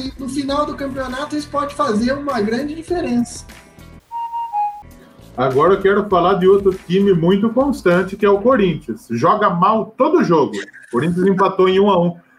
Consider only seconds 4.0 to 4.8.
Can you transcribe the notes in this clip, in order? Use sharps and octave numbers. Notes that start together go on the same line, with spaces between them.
A#5
A#5
G#5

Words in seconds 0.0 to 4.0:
E no final do campeonato isso pode fazer uma grande diferença.